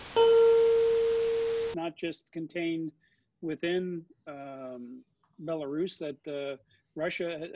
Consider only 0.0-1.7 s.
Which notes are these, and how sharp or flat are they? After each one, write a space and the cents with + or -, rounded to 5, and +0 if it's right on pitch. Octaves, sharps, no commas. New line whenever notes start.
A#4 -30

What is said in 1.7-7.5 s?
not just contained within um, Belarus. That uh, Russia